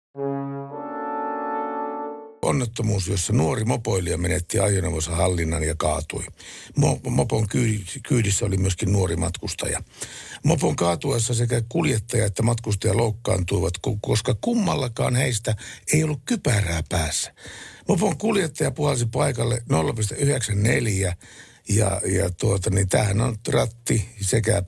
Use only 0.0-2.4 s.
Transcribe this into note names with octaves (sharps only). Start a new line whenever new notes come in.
C#3
A#3 C#4 D4 F#4 A4